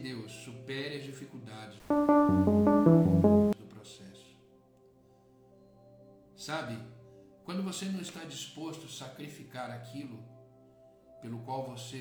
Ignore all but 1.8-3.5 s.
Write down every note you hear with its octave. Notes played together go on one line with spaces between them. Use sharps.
D4
D4
F#2
G#3
D4
E3
F#2
G#3